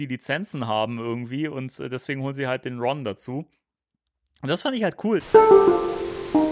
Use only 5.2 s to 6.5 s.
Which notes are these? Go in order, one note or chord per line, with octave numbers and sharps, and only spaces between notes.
A4
G4
F4
D#4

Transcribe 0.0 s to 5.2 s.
die Lizenzen haben irgendwie und äh, deswegen holen sie halt den Ron dazu. Und das fand ich halt cool.